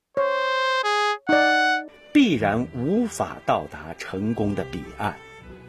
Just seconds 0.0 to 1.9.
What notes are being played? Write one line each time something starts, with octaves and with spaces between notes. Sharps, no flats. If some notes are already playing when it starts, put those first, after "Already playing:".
C5 C#5
G#4
D#4 D5 F#5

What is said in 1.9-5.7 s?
必然无法到达成功的彼岸。